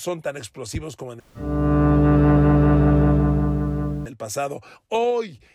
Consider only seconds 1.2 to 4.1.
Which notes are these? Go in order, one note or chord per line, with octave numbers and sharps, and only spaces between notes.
C2 D3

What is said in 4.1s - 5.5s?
el pasado. Hoy